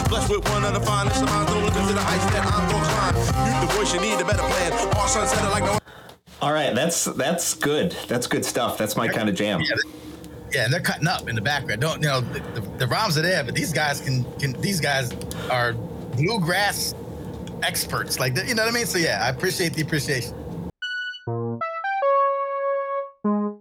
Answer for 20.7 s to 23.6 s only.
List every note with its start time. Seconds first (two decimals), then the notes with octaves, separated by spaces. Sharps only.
20.82 F#6
21.27 A#2
21.61 E5
21.84 G5
22.02 C#5
23.24 G#3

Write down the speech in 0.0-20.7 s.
Blessed with one of the finest of minds, don't look to the heights that I'm gonna climb. You the voice you need, a better plan. All sunset like no. All right, that's that's good. That's good stuff. That's my kind of jam. Yeah, yeah, and they're cutting up in the background. Don't you know the, the, the rhymes are there, but these guys can can these guys are bluegrass experts. Like you know what I mean? So yeah, I appreciate the appreciation.